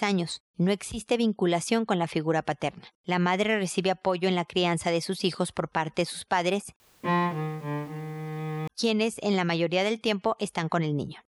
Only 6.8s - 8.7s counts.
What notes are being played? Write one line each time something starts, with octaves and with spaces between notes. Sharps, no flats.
F3
D#3
D3
D#3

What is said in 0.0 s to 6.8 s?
años. No existe vinculación con la figura paterna. La madre recibe apoyo en la crianza de sus hijos por parte de sus padres,